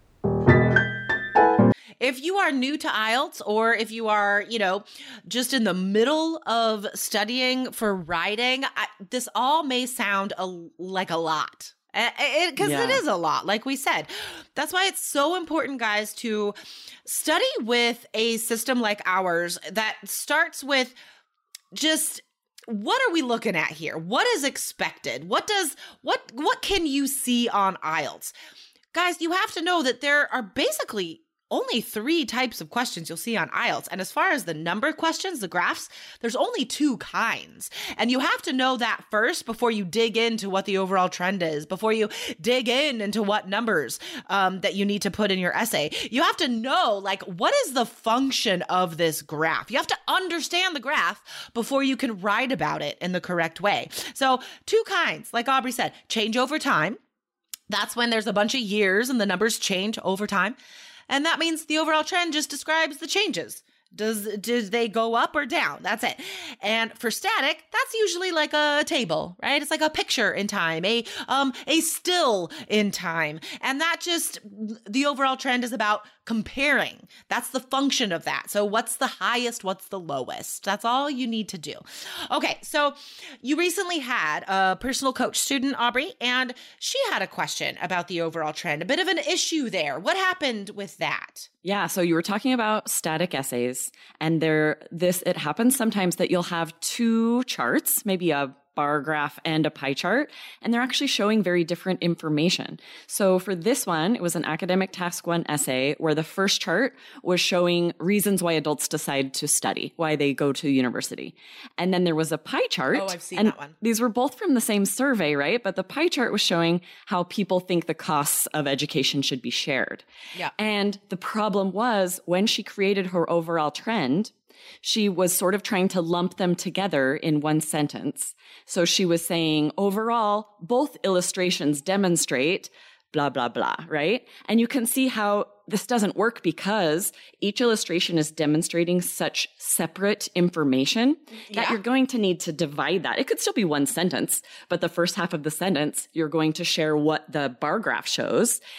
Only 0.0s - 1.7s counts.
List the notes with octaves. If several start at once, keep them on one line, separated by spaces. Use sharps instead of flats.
D#1
E1 B2 A6 B6
G6
A6
E4 A4 B4 F#5 G#5 A5
A#2 G3 C4